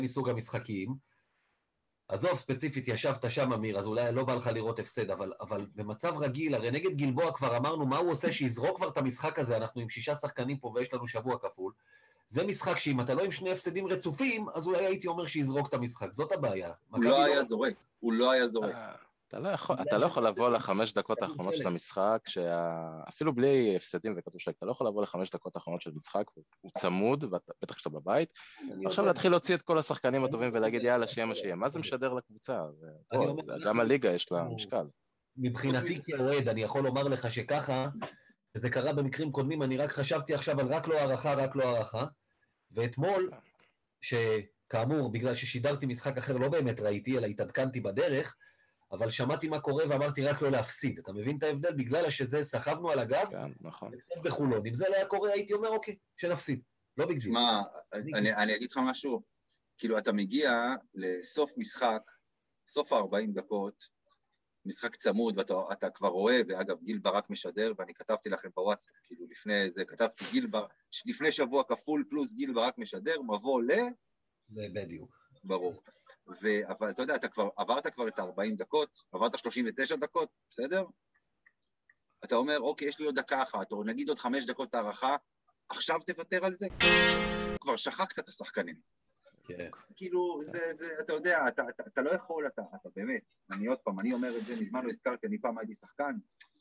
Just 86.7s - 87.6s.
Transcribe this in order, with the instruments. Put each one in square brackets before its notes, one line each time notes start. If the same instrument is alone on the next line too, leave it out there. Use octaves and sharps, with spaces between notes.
[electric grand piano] F3 G#3 F4 G#4 C5 [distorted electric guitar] A#3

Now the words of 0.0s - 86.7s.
מסוג המשחקים. עזוב, ספציפית, ישבת שם, אמיר, אז אולי לא בא לך לראות הפסד, אבל, אבל במצב רגיל, הרי נגד גלבוע כבר אמרנו מה הוא עושה, שיזרוק כבר את המשחק הזה, אנחנו עם שישה שחקנים פה ויש לנו שבוע כפול. זה משחק שאם אתה לא עם שני הפסדים רצופים, אז אולי הייתי אומר שיזרוק את המשחק, זאת הבעיה. הוא לא היה זורק, הוא לא היה זורק. אה, אתה לא יכול, אתה לא יכול לבוא לחמש דקות האחרונות של המשחק, אפילו בלי הפסדים וכדורשק, אתה לא יכול לבוא לחמש דקות האחרונות של משחק, הוא צמוד, בטח כשאתה בבית, עכשיו להתחיל להוציא את כל השחקנים הטובים ולהגיד יאללה, שיהיה מה שיהיה. מה זה משדר לקבוצה? גם הליגה יש לה משקל. מבחינתי כאוהד, אני יכול לומר לך שככה, וזה קרה במקרים קודמים, אני רק חשבתי עכשיו על רק לא הערכה, רק לא הערכה, ואתמול, שכאמור, בגלל ששידרתי משחק אחר לא באמת ראיתי, אלא התעדכנתי בדרך, אבל שמעתי מה קורה ואמרתי רק לא להפסיד. אתה מבין את ההבדל? בגלל שזה, סחבנו על הגב, כן, נכון. בחולון. אם זה לא היה קורה, הייתי אומר, אוקיי, שנפסיד. לא בגלל. שמע, אני, אני אגיד לך משהו. כאילו, אתה מגיע לסוף משחק, סוף ה-40 דקות, משחק צמוד, ואתה כבר רואה, ואגב, גיל ברק משדר, ואני כתבתי לכם בוואטסאפ, כאילו לפני זה, כתבתי גיל ברק, לפני שבוע כפול פלוס גיל ברק משדר, מבוא ל... זה בדיוק. ברור. ו... אבל אתה יודע, אתה כבר, עברת כבר את ה-40 דקות, עברת 39 דקות, בסדר? אתה אומר, אוקיי, יש לי עוד דקה אחת, או נגיד עוד חמש דקות הערכה, עכשיו תוותר על זה?